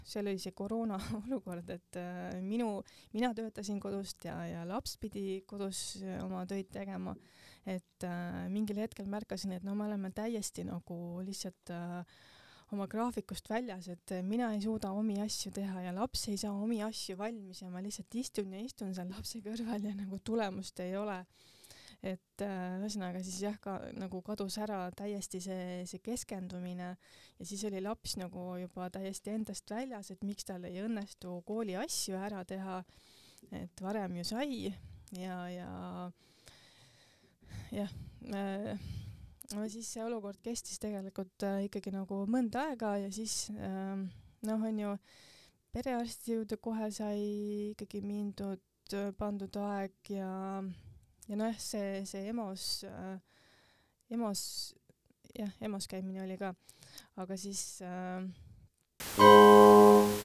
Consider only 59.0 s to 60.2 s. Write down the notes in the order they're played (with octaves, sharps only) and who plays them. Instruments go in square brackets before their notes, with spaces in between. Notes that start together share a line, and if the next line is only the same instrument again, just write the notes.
[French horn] G#2 [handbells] C5 B5 C6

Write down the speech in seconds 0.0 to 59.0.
seal oli see koroona olukord, et minu, mina töötasin kodust ja, ja laps pidi kodus oma töid tegema. et mingil hetkel märkasin, et no me oleme täiesti nagu lihtsalt oma graafikust väljas, et mina ei suuda omi asju teha ja laps ei saa omi asju valmis ja ma lihtsalt istun ja istun seal lapse kõrval ja nagu tulemust ei ole. et äh, ühesõnaga siis jah, ka nagu kadus ära täiesti see, see keskendumine ja siis oli laps nagu juba täiesti endast väljas, et miks tal ei õnnestu kooli asju ära teha. et varem ju sai ja, ja jah äh, no siis see olukord kestis tegelikult äh, ikkagi nagu mõnda aega ja siis äh, noh, on ju perearsti juurde kohe sai ikkagi mindud, äh, pandud aeg ja, ja nojah, see, see EMO-s äh,, EMO-s, jah, EMO-s käimine oli ka, aga siis äh,